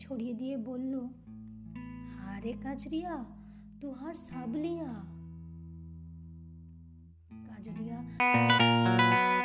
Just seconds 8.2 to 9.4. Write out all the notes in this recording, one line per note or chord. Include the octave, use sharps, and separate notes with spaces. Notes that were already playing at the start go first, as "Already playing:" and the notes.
Already playing: B3
A#2
B4
A#2 A#4
F#3
B4
B3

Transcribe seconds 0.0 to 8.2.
ছড়িয়ে দিয়ে বলল হারে কাজরিয়া তুহার সাবলিয়া কাজরিয়া